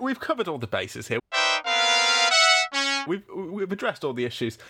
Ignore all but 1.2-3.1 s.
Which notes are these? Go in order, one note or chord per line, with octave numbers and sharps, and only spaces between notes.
D#4 B4 C5 D5 E5 G5
B3 C4 A#4 B4 F5
E5 F#5
C#4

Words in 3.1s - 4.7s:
We've we've addressed all the issues.